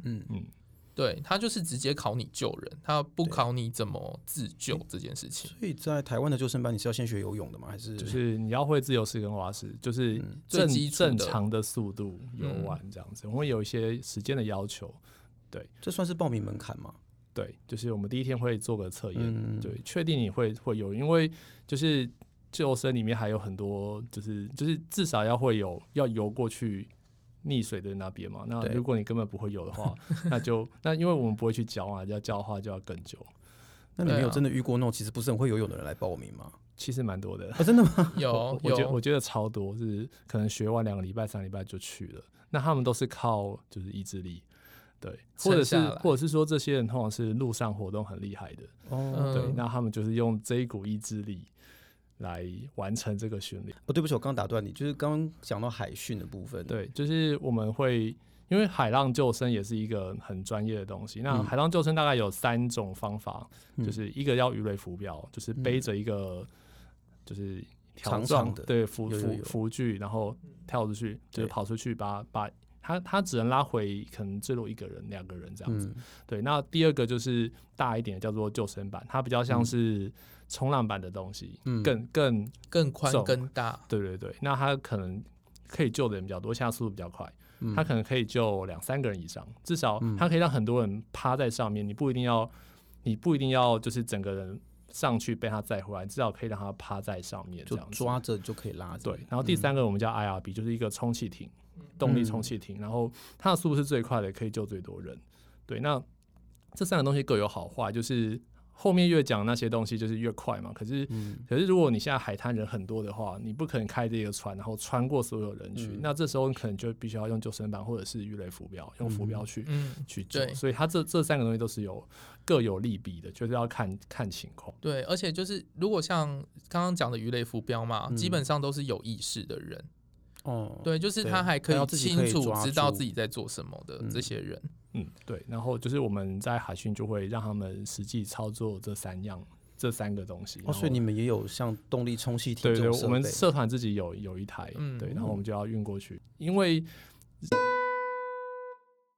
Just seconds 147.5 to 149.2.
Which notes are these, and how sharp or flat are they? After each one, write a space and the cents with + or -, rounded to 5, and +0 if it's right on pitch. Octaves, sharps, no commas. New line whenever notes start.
B4 +15